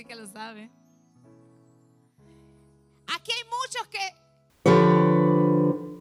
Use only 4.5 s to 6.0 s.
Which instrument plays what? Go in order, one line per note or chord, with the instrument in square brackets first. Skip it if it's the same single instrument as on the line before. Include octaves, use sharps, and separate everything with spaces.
[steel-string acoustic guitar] D3 F3 G4 B4 C#5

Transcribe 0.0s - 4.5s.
que lo sabes. Aquí hay muchos que